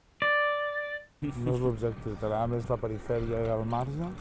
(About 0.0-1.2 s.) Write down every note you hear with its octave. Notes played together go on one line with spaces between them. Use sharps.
D5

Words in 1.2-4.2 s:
No és l'objectiu, t'agrada més la perifèria i el marge?